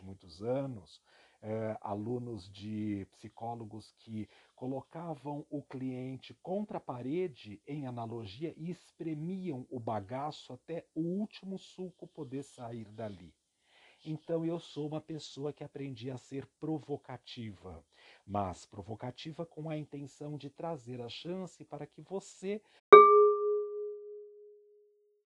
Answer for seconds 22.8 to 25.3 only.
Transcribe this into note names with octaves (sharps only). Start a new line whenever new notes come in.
G#4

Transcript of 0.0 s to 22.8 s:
muitos anos, eh, alunos de psicólogos que colocavam o cliente contra a parede em analogia e espremiam o bagaço até o último suco poder sair dali. Então eu sou uma pessoa que aprendi a ser provocativa, mas provocativa com a intenção de trazer a chance para que você